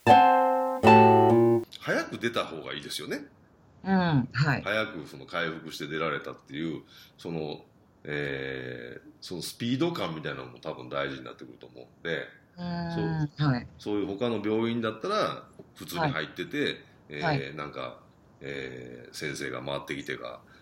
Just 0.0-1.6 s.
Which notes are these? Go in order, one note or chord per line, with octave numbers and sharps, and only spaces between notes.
C4 C5 D5 F#5 G#5 A5
A2 F#4 G4 A5
A#2